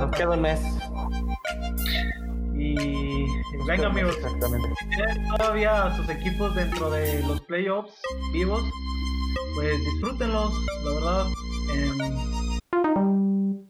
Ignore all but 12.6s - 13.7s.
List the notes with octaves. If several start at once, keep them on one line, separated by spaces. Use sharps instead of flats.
F4
D#4
G3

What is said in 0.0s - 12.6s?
nos queda un mes. Y venga amigos, si tienen todavía sus equipos dentro de los playoffs vivos, pues disfrútenlos, la verdad.